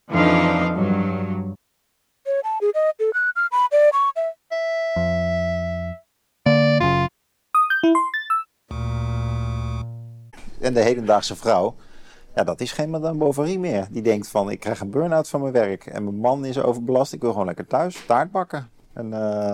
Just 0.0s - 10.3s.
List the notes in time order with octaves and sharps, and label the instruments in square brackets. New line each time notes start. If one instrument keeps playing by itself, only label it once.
[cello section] F2 E3 F3 D4 D#4 F5
G2 F#3
[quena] C#5
A5
G#4
D#5
A4
F#6
F6
B5
D5
C#6
E5
[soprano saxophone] E5
[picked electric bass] F2
[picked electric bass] D3 A#3 [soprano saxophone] D5
[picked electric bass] F#1 F#2 C#3 [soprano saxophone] F4
[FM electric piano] D#6
G6
E4
C6
A6
E6
[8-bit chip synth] D2 [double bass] A#2